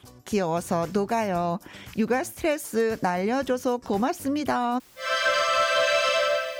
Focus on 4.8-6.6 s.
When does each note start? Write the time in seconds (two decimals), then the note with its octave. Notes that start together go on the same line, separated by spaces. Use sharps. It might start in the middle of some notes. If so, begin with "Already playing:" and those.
4.94 C5 D5 E5 E6 G6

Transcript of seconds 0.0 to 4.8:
귀여워서 녹아요. 육아 스트레스 날려줘서 고맙습니다.